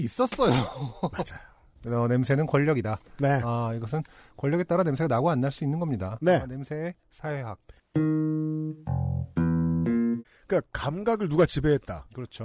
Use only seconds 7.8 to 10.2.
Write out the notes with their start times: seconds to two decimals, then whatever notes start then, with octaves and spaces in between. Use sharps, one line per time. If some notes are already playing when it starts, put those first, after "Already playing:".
7.96 D#3
8.87 F1
9.37 E2
9.86 A#2